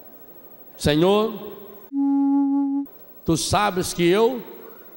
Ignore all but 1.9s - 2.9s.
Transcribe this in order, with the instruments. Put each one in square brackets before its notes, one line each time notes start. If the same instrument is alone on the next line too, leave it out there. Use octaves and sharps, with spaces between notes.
[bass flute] C#4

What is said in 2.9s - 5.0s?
tu sabes que eu